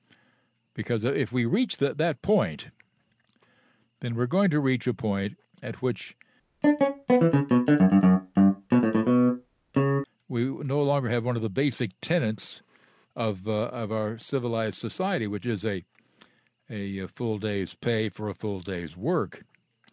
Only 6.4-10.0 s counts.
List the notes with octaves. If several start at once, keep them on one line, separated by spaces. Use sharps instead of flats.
D4
C#4
B3
E3
C#3
B2
D3
F#2
G2
F#2
G2
B2
A2
A2
B2
C#3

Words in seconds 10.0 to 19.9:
we no longer have one of the basic tenets of uh, of our civilized society, which is a a full day's pay for a full day's work.